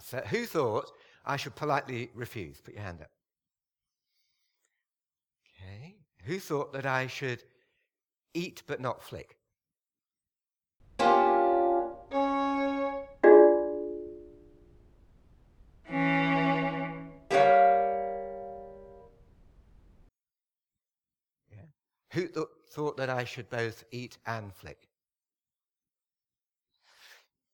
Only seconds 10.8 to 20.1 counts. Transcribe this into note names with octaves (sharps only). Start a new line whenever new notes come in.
A#3 C#4 D4 F4 G4
C#4 C#5
D4 F4 F#4 G#4 D5
E3 C#4
G3 A#3 C#4 G4 C#5 F5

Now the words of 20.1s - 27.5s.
Yeah. Who th- thought that I should both eat and flick?